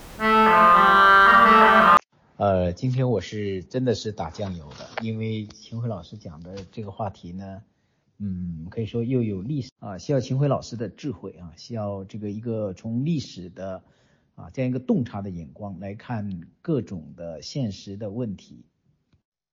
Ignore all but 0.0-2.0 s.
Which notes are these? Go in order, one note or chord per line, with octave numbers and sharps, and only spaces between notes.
A3
F3
G3
A#3
A3
G3
F3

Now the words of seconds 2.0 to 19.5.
呃，今天我是真的是打酱油的，因为秦晖老师讲的这个话题呢，嗯，可以说又有历史啊，需要秦晖老师的智慧啊，需要这个一个从历史的啊这样一个洞察的眼光来看各种的现实的问题。